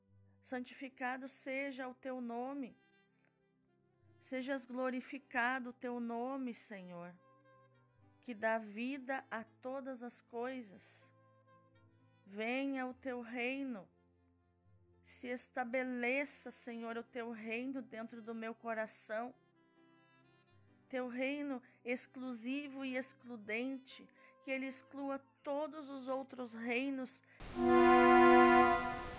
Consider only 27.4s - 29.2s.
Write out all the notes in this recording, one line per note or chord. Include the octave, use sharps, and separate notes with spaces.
B3 F4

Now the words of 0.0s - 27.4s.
Santificado seja o teu nome. Sejas glorificado o teu nome, Senhor, que dá vida a todas as coisas. Venha o teu reino se estabeleça, Senhor, o teu reino dentro do meu coração. Teu reino exclusivo e excludente, que ele exclua todos os outros reinos